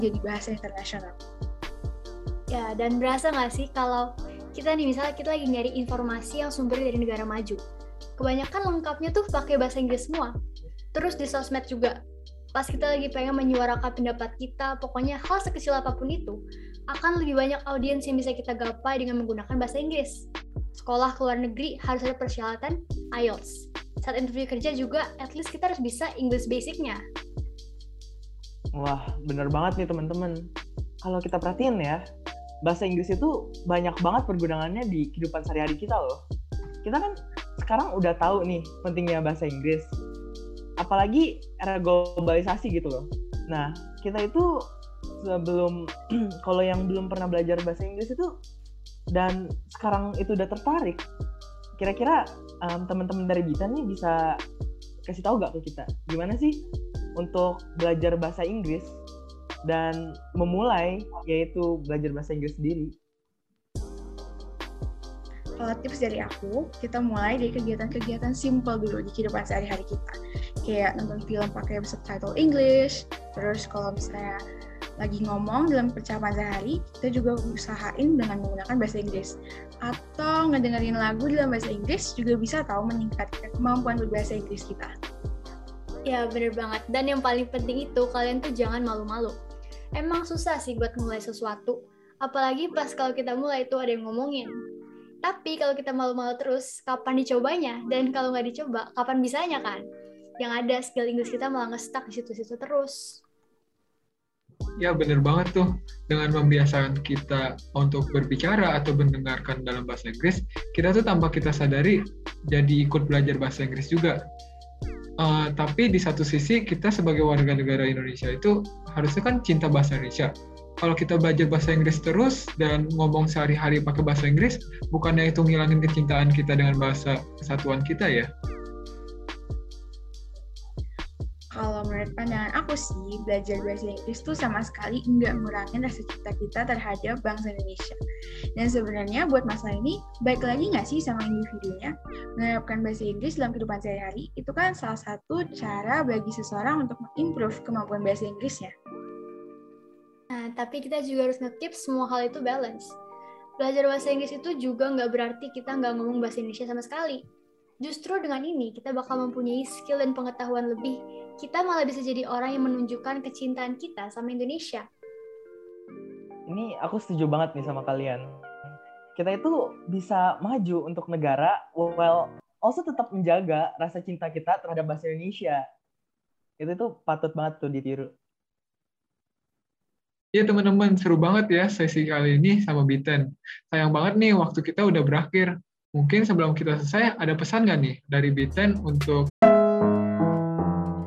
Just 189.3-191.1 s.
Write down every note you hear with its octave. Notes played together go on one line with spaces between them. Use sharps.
G#3 E5
G#2
E3
F2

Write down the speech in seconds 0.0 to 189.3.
jadi bahasa internasional. Ya, dan berasa nggak sih kalau kita nih misalnya kita lagi nyari informasi yang sumbernya dari negara maju. Kebanyakan lengkapnya tuh pakai bahasa Inggris semua. Terus di sosmed juga, pas kita lagi pengen menyuarakan pendapat kita, pokoknya hal sekecil apa pun itu, akan lebih banyak audiens yang bisa kita gapai dengan menggunakan bahasa Inggris. Sekolah ke luar negeri harus ada persyaratan IELTS. Saat interview kerja juga, at least kita harus bisa English basicnya. Wah, bener banget nih teman-teman. Kalau kita perhatiin ya, bahasa Inggris itu banyak banget pergunaannya di kehidupan sehari-hari kita loh. Kita kan sekarang udah tahu nih pentingnya bahasa Inggris apalagi era globalisasi gitu loh. Nah, kita itu sebelum kalau yang belum pernah belajar bahasa Inggris itu dan sekarang itu udah tertarik, kira-kira um, teman-teman dari Bita nih bisa kasih tahu gak ke kita gimana sih untuk belajar bahasa Inggris dan memulai yaitu belajar bahasa Inggris sendiri? Kalau tips dari aku, kita mulai dari kegiatan-kegiatan simple dulu di kehidupan sehari-hari kita kayak nonton film pakai subtitle English terus kalau misalnya lagi ngomong dalam percakapan sehari kita juga usahain dengan menggunakan bahasa Inggris atau ngedengerin lagu dalam bahasa Inggris juga bisa tahu meningkatkan kemampuan berbahasa Inggris kita ya bener banget dan yang paling penting itu kalian tuh jangan malu-malu emang susah sih buat mulai sesuatu apalagi pas kalau kita mulai itu ada yang ngomongin tapi kalau kita malu-malu terus, kapan dicobanya? Dan kalau nggak dicoba, kapan bisanya kan? yang ada skill Inggris kita malah ngestak di situ-situ terus. Ya bener banget tuh dengan membiasakan kita untuk berbicara atau mendengarkan dalam bahasa Inggris, kita tuh tanpa kita sadari jadi ikut belajar bahasa Inggris juga. Uh, tapi di satu sisi kita sebagai warga negara Indonesia itu harusnya kan cinta bahasa Indonesia. Kalau kita belajar bahasa Inggris terus dan ngomong sehari-hari pakai bahasa Inggris, bukannya itu ngilangin kecintaan kita dengan bahasa kesatuan kita ya? Kalau menurut pandangan aku sih, belajar bahasa Inggris tuh sama sekali nggak ngurangin rasa cinta kita terhadap bangsa Indonesia. Dan sebenarnya buat masalah ini, baik lagi nggak sih sama individunya? Menerapkan bahasa Inggris dalam kehidupan sehari-hari itu kan salah satu cara bagi seseorang untuk mengimprove kemampuan bahasa Inggrisnya. Nah, tapi kita juga harus nge semua hal itu balance. Belajar bahasa Inggris itu juga nggak berarti kita nggak ngomong bahasa Indonesia sama sekali Justru dengan ini kita bakal mempunyai skill dan pengetahuan lebih. Kita malah bisa jadi orang yang menunjukkan kecintaan kita sama Indonesia. Ini aku setuju banget nih sama kalian. kita itu bisa maju untuk negara well also tetap menjaga rasa cinta kita terhadap bahasa Indonesia itu tuh patut banget tuh ditiru Iya teman-teman, seru banget ya sesi kali ini sama Biten. Sayang banget nih waktu kita udah berakhir. Mungkin sebelum kita selesai, ada pesan nggak nih dari Biten untuk